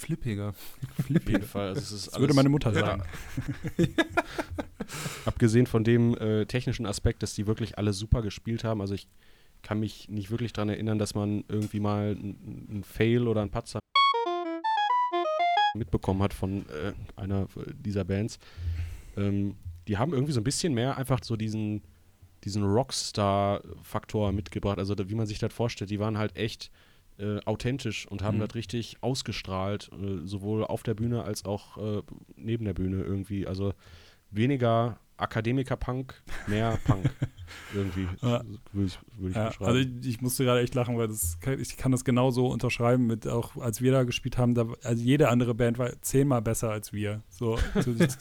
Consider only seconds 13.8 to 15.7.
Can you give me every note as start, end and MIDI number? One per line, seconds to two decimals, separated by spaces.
13.95 14.10 85
14.14 14.24 70
14.26 14.43 65
14.45 14.57 64
14.64 14.75 81
14.77 14.86 80
14.90 15.06 83
15.13 15.23 65
15.25 15.37 75
15.39 15.52 77
15.57 15.68 80